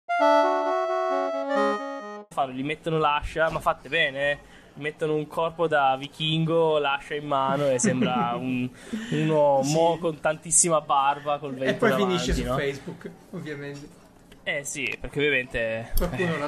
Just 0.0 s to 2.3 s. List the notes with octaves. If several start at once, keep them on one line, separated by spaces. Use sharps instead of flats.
F5
D4 E5
F#4
F#4
F#4
C#4
C#4
D5
G#3 D#5
C#4
G#3